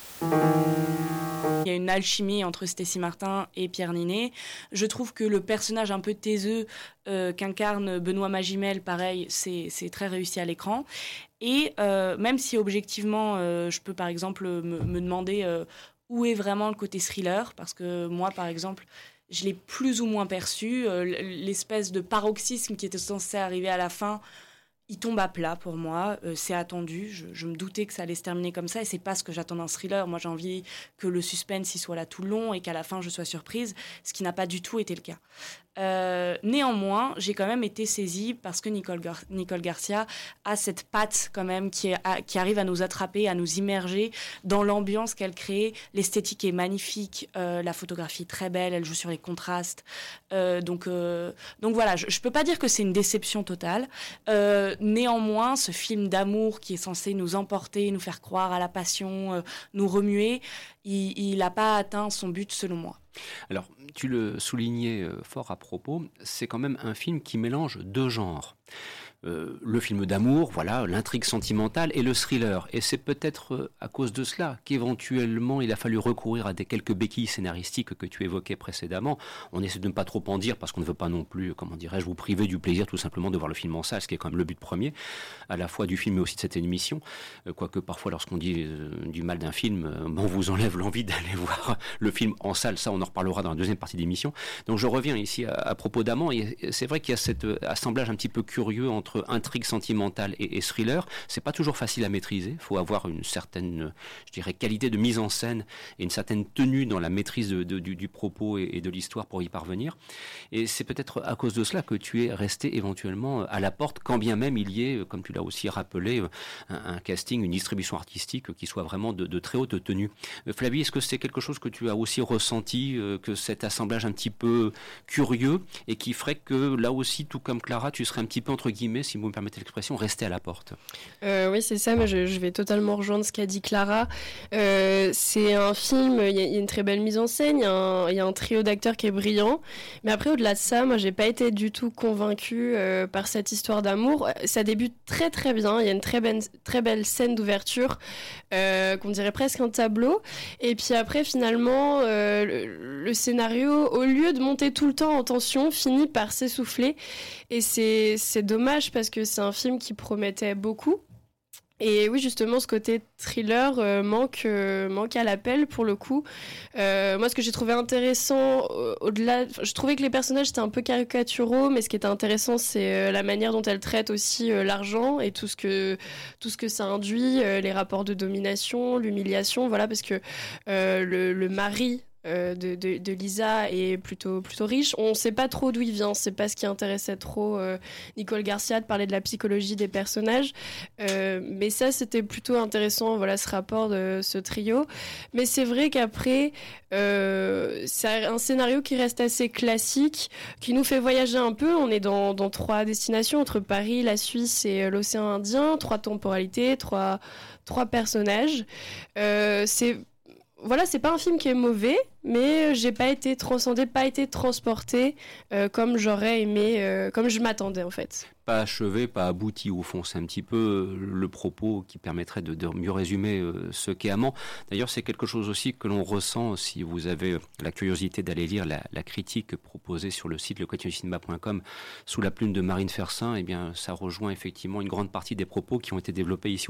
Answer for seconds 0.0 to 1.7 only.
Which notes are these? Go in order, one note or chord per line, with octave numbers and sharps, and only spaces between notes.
E3
D#3
E3
D#3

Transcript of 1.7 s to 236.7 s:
Il y a une alchimie entre Stacy Martin et Pierre Ninet. Je trouve que le personnage un peu taiseux euh, qu'incarne Benoît Magimel, pareil, c'est très réussi à l'écran. Et même si objectivement, je peux par exemple me, me demander où est vraiment le côté thriller, parce que moi, par exemple, je l'ai plus ou moins perçu. L'espèce de paroxysme qui était censé arriver à la fin il tombe à plat pour moi, euh, c'est attendu. Je, me doutais que ça allait se terminer comme ça et c'est pas ce que j'attends d'un thriller. Moi, j'ai envie que le suspense y soit là tout le long et qu'à la fin je sois surprise, ce qui n'a pas du tout été le cas. Euh, néanmoins, j'ai quand même été saisie parce que Nicole, Garcia a cette patte quand même qui, qui arrive à nous attraper, à nous immerger dans l'ambiance qu'elle crée. L'esthétique est magnifique, euh, la photographie très belle, elle joue sur les contrastes. Euh, donc, euh, donc voilà, je, je peux pas dire que c'est une déception totale. Euh, néanmoins, ce film d'amour qui est censé nous emporter, nous faire croire à la passion, euh, nous remuer, il n'a pas atteint son but selon moi. Alors, tu le soulignais euh, fort à propos, c'est quand même un film qui mélange deux genres. Euh, le film d'amour, voilà, l'intrigue sentimentale et le thriller. Et c'est peut-être euh, à cause de cela qu'éventuellement il a fallu recourir à des quelques béquilles scénaristiques que tu évoquais précédemment. On essaie de ne pas trop en dire parce qu'on ne veut pas non plus, comment dirais-je, vous priver du plaisir tout simplement de voir le film en salle, ce qui est quand même le but premier, à la fois du film mais aussi de cette émission. quoique parfois lorsqu'on dit du mal d'un film, on vous enlève l'envie d'aller voir le film en salle. Ça, on en reparlera dans la deuxième partie d'émission. Donc je reviens ici à, propos d'Amant. Et c'est vrai qu'il y a cet euh, assemblage un petit peu curieux entre intrigue sentimentale et, thriller. C'est pas toujours facile à maîtriser. Il faut avoir une certaine, je dirais, qualité de mise en scène et une certaine tenue dans la maîtrise du, propos et, de l'histoire pour y parvenir. Et c'est peut-être à cause de cela que tu es resté éventuellement à la porte, quand bien même il y ait, comme tu l'as aussi rappelé, un, casting, une distribution artistique qui soit vraiment de, de très haute tenue. Euh, Flavie, est-ce que c'est quelque chose que tu as aussi ressenti euh, que cet assemblage un petit peu curieux et qui ferait que là aussi, tout comme Clara, tu serais un petit peu entre guillemets, si vous me permettez l'expression, resté à la porte. Euh, oui, c'est ça. Mais je, vais totalement rejoindre ce qu'a dit Clara. Euh, c'est un film. Il y, a une très belle mise en scène. Il y, a un trio d'acteurs qui est brillant. Mais après, au-delà de ça, moi, j'ai pas été du tout convaincue par cette histoire d'amour. Ça débute très très bien. Il y a une très belle très belle scène d'ouverture qu'on dirait presque un tableau. Et puis après, finalement, le, le scénario, au lieu de monter tout le temps en tension, finit par s'essouffler. Et c'est dommage parce que c'est un film qui promettait beaucoup. Et oui, justement, ce côté thriller euh, manque, euh, manque à l'appel pour le coup. Euh, moi, ce que j'ai trouvé intéressant, au-delà, je trouvais que les personnages étaient un peu caricaturaux, mais ce qui était intéressant, c'est la manière dont elle traite aussi l'argent et tout ce que tout ce que ça induit, les rapports de domination, l'humiliation, voilà, parce que le mari euh, de, de, de, Lisa est plutôt plutôt riche. On ne sait pas trop d'où il vient. C'est pas ce qui intéressait trop euh, Nicole Garcia de parler de la psychologie des personnages. Euh, mais ça, c'était plutôt intéressant. Voilà ce rapport de ce trio. Mais c'est vrai qu'après, euh, c'est un scénario qui reste assez classique, qui nous fait voyager un peu. On est dans, dans trois destinations entre Paris, la Suisse et l'océan Indien. Trois temporalités, trois trois personnages. c'est voilà, c'est pas un film qui est mauvais, mais j'ai pas été transcendé, pas été transporté euh, comme j'aurais aimé, euh, comme je m'attendais en fait. Pas achevé, pas abouti au fond. Un petit peu euh, le propos qui permettrait de, mieux résumer ce qu'est Amant. D'ailleurs, c'est quelque chose aussi que l'on ressent si vous avez la curiosité d'aller lire la, critique proposée sur le site lequotidiencinema.com sous la plume de Marine Fersin. Eh bien, ça rejoint effectivement une grande partie des propos qui ont été développés ici